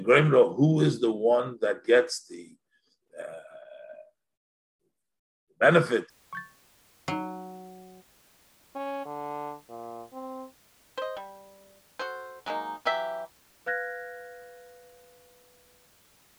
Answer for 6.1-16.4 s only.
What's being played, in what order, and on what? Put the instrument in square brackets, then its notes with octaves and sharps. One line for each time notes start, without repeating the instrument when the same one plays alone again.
[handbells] C#6 G6 A6
[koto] F#3 [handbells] D#4 C7
[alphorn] C#4
D3
A#2
C4
[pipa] C5 D#5
G3
F#4 A4 C5
F#3 G#3 A#3 D#4
E3 F#3 G4 E5
[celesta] B4 F5 F6 F#6 G#6 A#6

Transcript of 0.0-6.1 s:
Gremro. Who is the one that gets the uh, benefit?